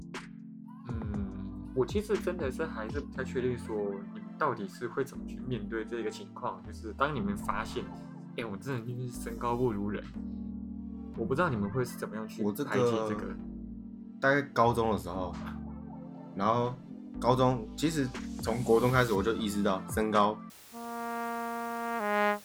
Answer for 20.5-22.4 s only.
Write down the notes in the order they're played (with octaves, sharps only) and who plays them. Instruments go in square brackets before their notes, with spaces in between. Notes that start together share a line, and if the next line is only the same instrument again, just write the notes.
[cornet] A#3
G#3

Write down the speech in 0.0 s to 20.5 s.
嗯，我其实真的是还是不太确定说到底是会怎么去面对这个情况，就是当你们发现，哎，我真的就是身高不如人，我不知道你们会是怎么样去我这排解这个个。大概高中的时候，然后高中其实从国中开始我就意识到身高